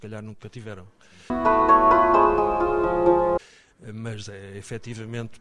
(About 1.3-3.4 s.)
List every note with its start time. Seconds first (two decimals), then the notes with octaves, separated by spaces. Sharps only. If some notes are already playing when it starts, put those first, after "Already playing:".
Already playing: B3 E4 F#4
1.45 A3 B4
1.68 A3 C#5
1.91 F4 B4
2.14 G#3 C5
2.38 G#3
2.60 F4
2.83 F3
3.06 F3